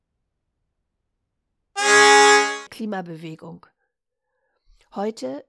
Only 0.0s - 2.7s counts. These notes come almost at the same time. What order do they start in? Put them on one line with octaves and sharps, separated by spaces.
G#4 C#4 G#3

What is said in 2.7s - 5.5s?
Klimabewegung. Heute,